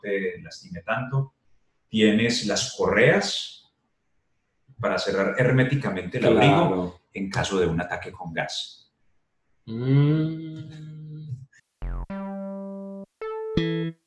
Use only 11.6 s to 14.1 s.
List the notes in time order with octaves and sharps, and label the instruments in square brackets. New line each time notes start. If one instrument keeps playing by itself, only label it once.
[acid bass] F1
G3
A4
[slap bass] E3